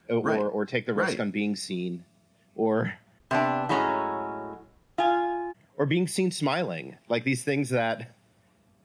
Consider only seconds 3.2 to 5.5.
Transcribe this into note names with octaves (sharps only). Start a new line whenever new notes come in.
C3 B3 D4
A2 F#3 G#3 C#4 A#5
F4 G#5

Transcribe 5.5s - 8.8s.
or being seen smiling like these things that